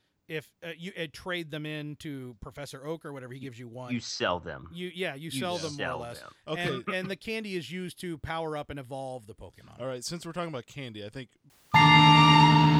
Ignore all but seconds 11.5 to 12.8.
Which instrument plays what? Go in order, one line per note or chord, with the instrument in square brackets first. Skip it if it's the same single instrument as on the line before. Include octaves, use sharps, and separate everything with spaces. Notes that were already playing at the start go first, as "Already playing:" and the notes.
[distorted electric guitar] D#2 D3 [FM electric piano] A5 C7 [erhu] A#5 [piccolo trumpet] D6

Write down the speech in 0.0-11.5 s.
if uh, you uh, trade them in to Professor Oak or whatever, he gives you one. You sell them. You yeah, you sell them more or less. them. Okay. And, and the candy is used to power up and evolve the Pokemon. All right, since we're talking about candy, I think